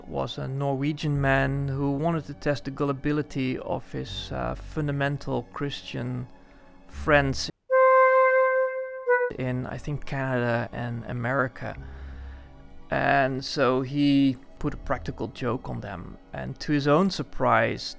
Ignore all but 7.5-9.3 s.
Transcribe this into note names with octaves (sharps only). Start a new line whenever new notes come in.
C5
B4